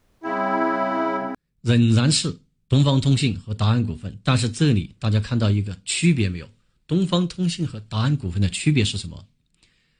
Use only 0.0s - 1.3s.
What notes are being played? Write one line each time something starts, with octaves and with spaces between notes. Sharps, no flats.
C#3 G3 C4 E4 G5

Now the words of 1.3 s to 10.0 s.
仍然是东方通信和达安股份，但是这里大家看到一个区别没有？东方通信和达安股份的区别是什么？